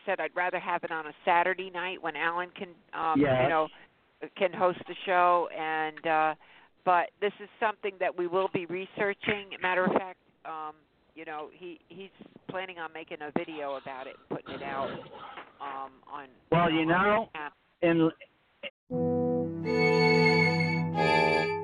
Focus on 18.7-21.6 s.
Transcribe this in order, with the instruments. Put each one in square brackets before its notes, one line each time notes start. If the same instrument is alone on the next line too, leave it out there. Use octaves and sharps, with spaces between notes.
[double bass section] G2 E3 [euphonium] B3
[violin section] B3 A5 C#7 [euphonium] A4
[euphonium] D#2 [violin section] G#4 A5 D7